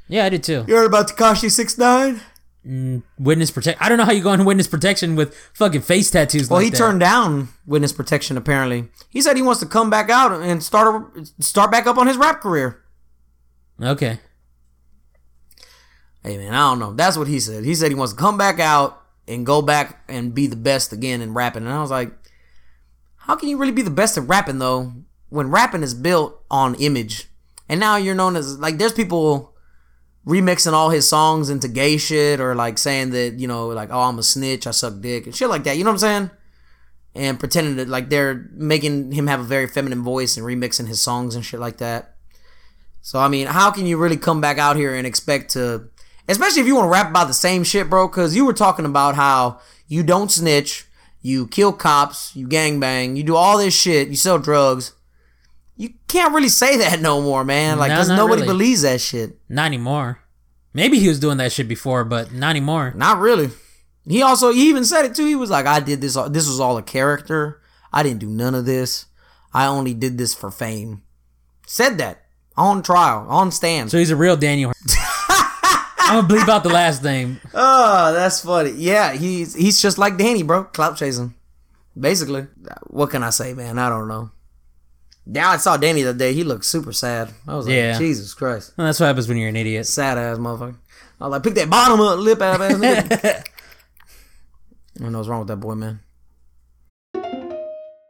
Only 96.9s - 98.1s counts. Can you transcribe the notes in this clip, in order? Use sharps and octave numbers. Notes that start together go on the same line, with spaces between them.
F#4
F5
C4
F4
D#5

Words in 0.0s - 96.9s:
yeah, I did too. You heard about Tekashi Six Nine? Mm, witness protect. I don't know how you go into witness protection with fucking face tattoos. Well, like he that. turned down witness protection. Apparently, he said he wants to come back out and start a, start back up on his rap career. Okay. Hey man, I don't know. That's what he said. He said he wants to come back out and go back and be the best again in rapping. And I was like, how can you really be the best at rapping though when rapping is built on image? And now you're known as like there's people remixing all his songs into gay shit or like saying that, you know, like, oh, I'm a snitch, I suck dick and shit like that. You know what I'm saying? And pretending that like they're making him have a very feminine voice and remixing his songs and shit like that. So I mean, how can you really come back out here and expect to, especially if you want to rap about the same shit, bro? Because you were talking about how you don't snitch, you kill cops, you gangbang, you do all this shit, you sell drugs. You can't really say that no more, man. Like, because nobody really. believes that shit. Not anymore. Maybe he was doing that shit before, but not anymore. Not really. He also he even said it too. He was like, "I did this. This was all a character. I didn't do none of this. I only did this for fame." Said that on trial, on stand. So he's a real Daniel. I'm gonna bleep out the last name. Oh, that's funny. Yeah, he's he's just like Danny, bro. Clout chasing, basically. What can I say, man? I don't know. Yeah, I saw Danny the other day. He looked super sad. I was like, Yeah. Jesus Christ, Well, that's what happens when you're an idiot. sad ass motherfucker. I was like, pick that bottom up, lip ass ass. nigga. I don't know what's wrong with that boy, man.